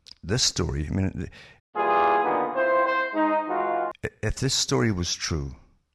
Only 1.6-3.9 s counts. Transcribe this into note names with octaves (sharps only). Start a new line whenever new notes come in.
A#2 E3 G3 F4 G#4
A#2 D3 D#3 B3
C4 E4 F4 C5
C5
G#3 D#4
E3 G#3 F4 F#4